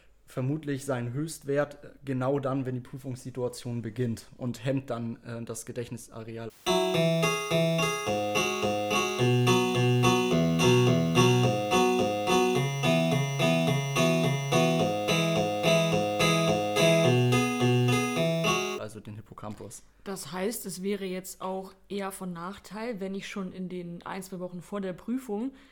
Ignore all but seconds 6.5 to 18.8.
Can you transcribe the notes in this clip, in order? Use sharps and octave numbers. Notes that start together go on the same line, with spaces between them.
F#3 E4
E3
C#4 G#4
E3
C#4 G#4
G#2
G#3 C#4 F#4
G#2
G#3 C#4 F#4
B2
F#3 B3 F#4
B2
F#3 B3 F#4
E2
B2 F#3 C#4 F#4
E2
B2 F#3 C#4 F#4
G#2
F#3 B3 F#4
G#2
F#3 B3 F#4
C#3
E3 B3
C#3
E3 B3
C#3
E3 B3 F#4
C#3
E3 B3 F#4
G#2
E3 G#3 E4
G#2
E3 G#3 E4
G#2
E3 G#3 E4 G#4
G#2
E3 G#3 E4 G#4
B2
B3 G#4
B2
B3 G#4
E3
G#3 C#4 F#4